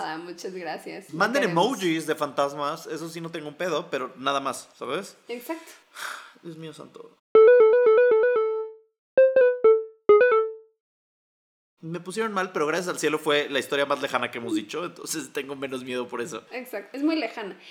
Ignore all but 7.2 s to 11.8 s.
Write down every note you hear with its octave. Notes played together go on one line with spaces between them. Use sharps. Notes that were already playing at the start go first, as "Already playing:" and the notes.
A4
B4
A4
B4
A4
B4
A4
B4
A4
C5
C5
B4
A4
G#4
B4
A4